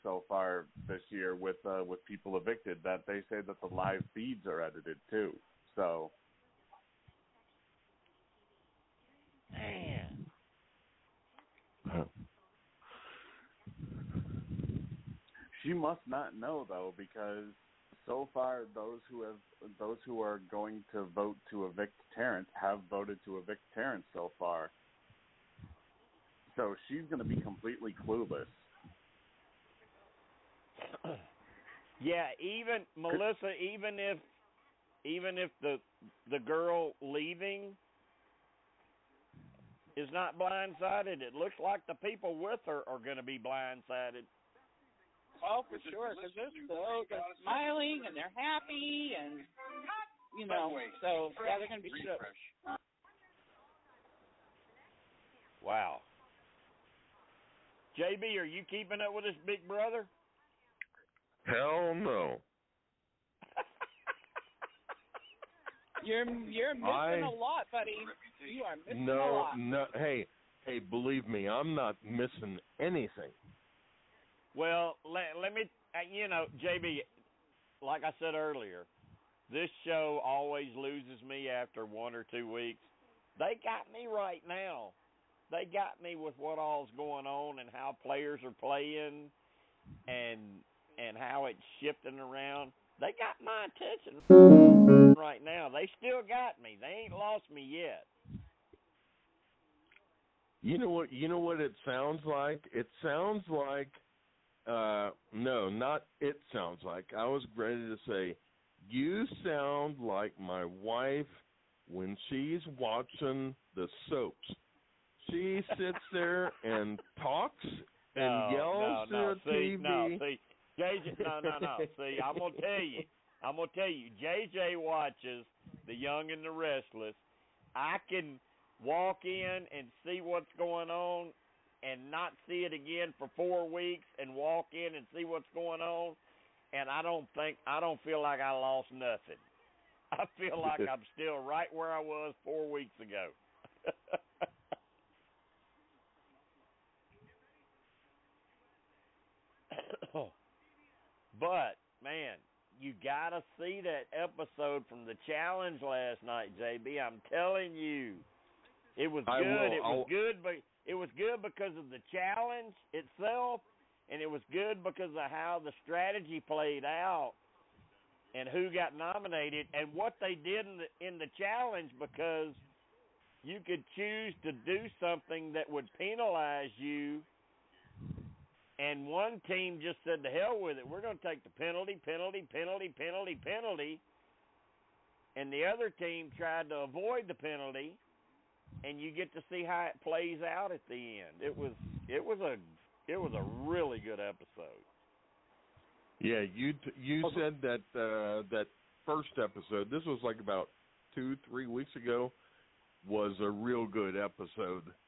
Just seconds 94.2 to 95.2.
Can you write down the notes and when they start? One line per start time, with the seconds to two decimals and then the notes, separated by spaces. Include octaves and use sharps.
94.30 F#3 C#4
94.49 D#3 A#3
94.68 G#3
94.88 C#3 C#4